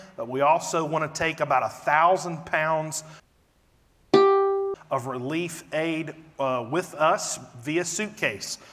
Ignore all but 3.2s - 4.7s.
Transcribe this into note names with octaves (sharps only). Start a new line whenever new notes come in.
G4